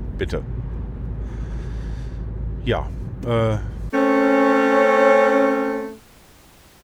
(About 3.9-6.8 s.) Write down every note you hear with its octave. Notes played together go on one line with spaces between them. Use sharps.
A3 C4 C#4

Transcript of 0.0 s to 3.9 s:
bitte. Ja, äh,